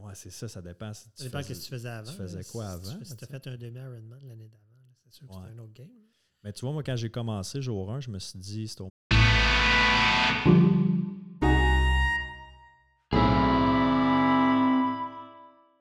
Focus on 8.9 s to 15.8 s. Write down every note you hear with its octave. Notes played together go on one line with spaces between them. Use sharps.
A1 A3 B3
D3 F3 G3
C2 D#4 F#4 G#5 A#5
B1 A2 C4 E4 G#4 D5 B5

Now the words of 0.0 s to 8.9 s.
Ouais, c'est ça, ça dépend. Si Ça dépend de ce que tu faisais avant. tu faisais quoi Si avant, tu Si tu as fait un demi-Ironman l'année d'avant, c'est sûr que Ouais. c'est un autre game. là. Mais tu vois, moi, quand j'ai commencé jour 1, je me suis dit, c'était au